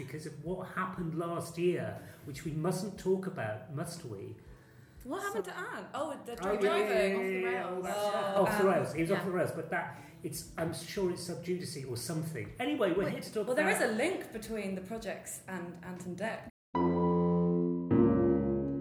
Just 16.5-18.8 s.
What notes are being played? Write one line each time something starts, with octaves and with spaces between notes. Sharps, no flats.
F2 B5
C#2 A#2